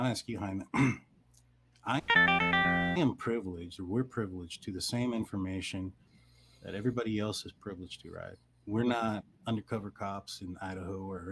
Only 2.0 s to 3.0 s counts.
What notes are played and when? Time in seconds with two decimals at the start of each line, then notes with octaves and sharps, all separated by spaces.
2.10 A#4
2.15 F2 A4
2.28 G4
2.40 F2 A4
2.53 G4
2.65 F2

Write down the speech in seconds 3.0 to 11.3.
am privileged, or we're privileged to the same information that everybody else is privileged to, right? We're not undercover cops in Idaho or